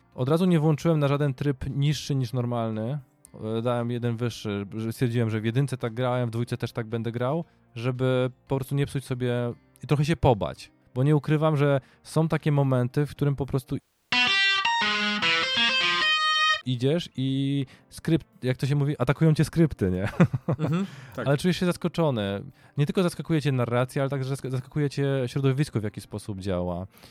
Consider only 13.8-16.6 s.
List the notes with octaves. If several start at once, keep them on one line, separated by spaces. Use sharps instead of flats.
B3
G4
A#5
G#3
E3
C5
A#3
C5
F3
D#5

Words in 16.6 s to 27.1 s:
idziesz i skrypt, jak to się mówi, atakują cię skrypty, nie? Mhm, tak. Ale czujesz się zaskoczony. Nie tylko zaskakuje cię narracja, ale także zaskakuje cię środowisko, w jaki sposób działa.